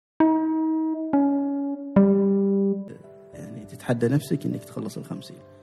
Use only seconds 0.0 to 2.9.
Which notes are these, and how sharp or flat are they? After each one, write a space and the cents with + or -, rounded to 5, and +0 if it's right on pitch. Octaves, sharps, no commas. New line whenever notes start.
D#4 +35
C#4 +20
G3 +10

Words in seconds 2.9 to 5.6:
يعني تتحدى نفسك إنك تخلص الخمسين.